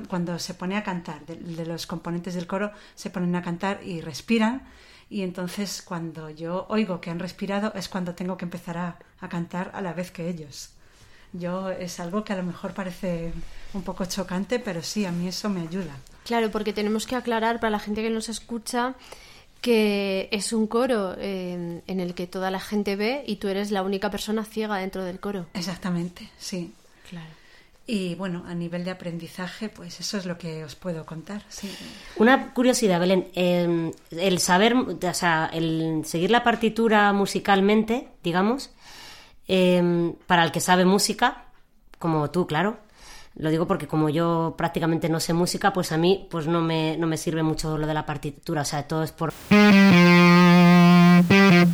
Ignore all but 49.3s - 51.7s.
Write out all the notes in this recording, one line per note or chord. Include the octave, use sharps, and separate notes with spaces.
G#3
G3
F3
G3
F3